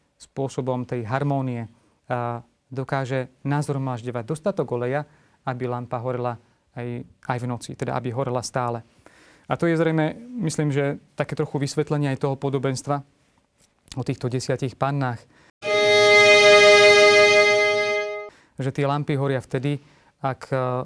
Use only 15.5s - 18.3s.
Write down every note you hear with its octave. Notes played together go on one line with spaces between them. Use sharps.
G#4 D#5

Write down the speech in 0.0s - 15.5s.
spôsobom tej harmónie dokáže nazromažďovať dostatok oleja, aby lampa horela aj, aj v noci, teda aby horela stále. A to je zrejme, myslím, že také trochu vysvetlenie aj toho podobenstva o týchto desiatich pannách,